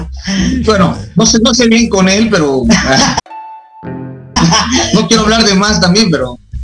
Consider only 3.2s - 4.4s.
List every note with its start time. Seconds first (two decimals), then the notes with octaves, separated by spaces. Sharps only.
3.26 F#5 A5
3.83 F2 G#2 C3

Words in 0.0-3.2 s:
Bueno, no sé, no sé bien con él, pero